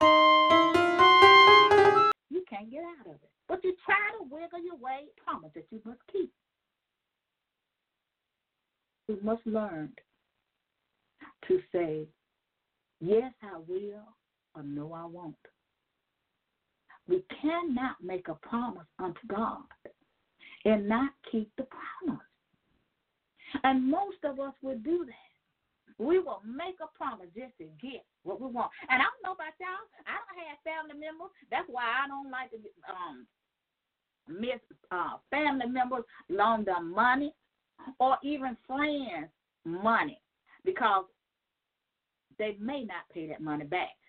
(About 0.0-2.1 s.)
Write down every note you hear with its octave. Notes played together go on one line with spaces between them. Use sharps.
D#4 C6
E4
F4
F#4 C6
G4
G#4
G#4
G4
G#4
E6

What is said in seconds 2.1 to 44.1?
You can't get out of it. But you try to wiggle your way, promise that you must keep. We must learn to say, yes, I will, or no, I won't. We cannot make a promise unto God and not keep the promise. And most of us will do that. We will make a promise just to get what we want. And I don't know about y'all. I don't have family members. That's why I don't like to um miss uh, family members loan them money or even friends money because they may not pay that money back.